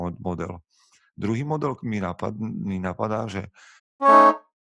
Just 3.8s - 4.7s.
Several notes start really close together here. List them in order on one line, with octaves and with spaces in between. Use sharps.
C#4 C#5 A3 D#4